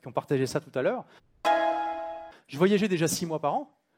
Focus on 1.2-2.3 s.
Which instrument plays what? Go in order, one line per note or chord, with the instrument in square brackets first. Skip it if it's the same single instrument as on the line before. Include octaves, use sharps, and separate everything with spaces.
[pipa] E4 D#5 F5 G#5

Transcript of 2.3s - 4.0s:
Je voyageais déjà six mois par an,